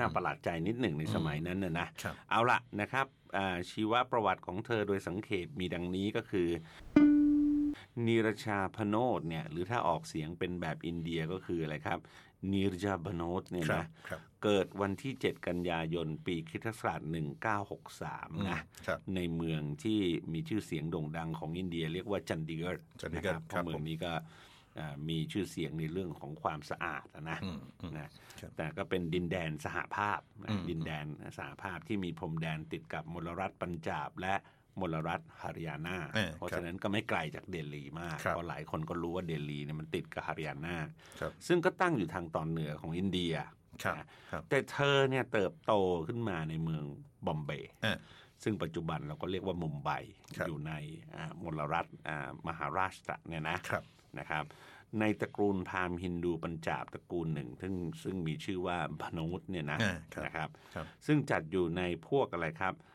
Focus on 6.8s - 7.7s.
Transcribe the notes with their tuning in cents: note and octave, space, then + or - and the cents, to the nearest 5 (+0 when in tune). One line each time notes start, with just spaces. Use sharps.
D4 +0